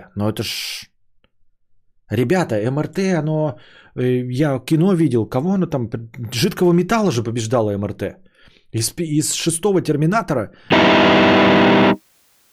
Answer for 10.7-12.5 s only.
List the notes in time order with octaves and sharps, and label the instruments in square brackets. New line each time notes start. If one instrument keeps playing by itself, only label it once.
[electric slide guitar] G3 B3 D#4 E4